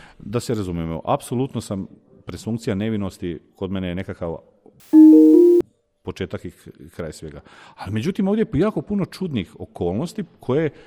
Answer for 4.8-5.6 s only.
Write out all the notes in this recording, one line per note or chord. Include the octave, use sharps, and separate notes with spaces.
D#4
A#4
F4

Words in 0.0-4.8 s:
Da se razumijemo, apsolutno sam presumpcija nevinosti kod mene je nekakav